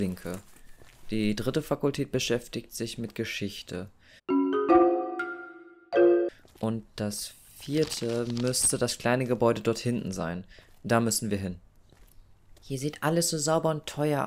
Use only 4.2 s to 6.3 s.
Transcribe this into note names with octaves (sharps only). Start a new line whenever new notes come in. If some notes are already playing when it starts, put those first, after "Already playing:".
C#4 F#4
G#4 D#6
E4 F4 C5 F5 F#5 D6
F6
F4 A4 B4 C#5 F5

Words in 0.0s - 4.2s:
linke. Die dritte Fakultät beschäftigt sich mit Geschichte.